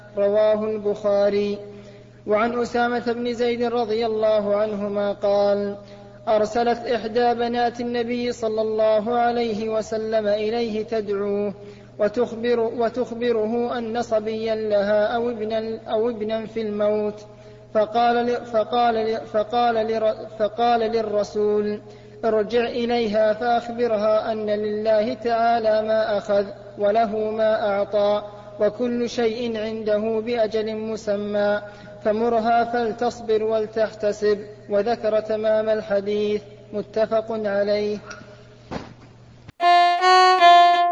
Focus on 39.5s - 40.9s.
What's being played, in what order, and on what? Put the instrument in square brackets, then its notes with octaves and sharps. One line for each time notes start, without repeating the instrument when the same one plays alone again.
[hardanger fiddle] F4
F#4
F4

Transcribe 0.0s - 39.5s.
رواه البخاري. وعن أسامة بن زيد رضي الله عنهما قال أرسلت إحدى بنات النبي صلى الله عليه وسلم إليه تدعوه وتخبر وتخبره أن صبيا لها أو ابنا, أو ابنا في الموت. فقال فقال فقال فقال للرسول ارجع إليها فأخبرها أن لله تعالى ما أخذ وله ما أعطى وكل شيء عنده بأجل مسمى. فمرها فلتصبر ولتحتسب وذكر تمام الحديث. متفق عليه.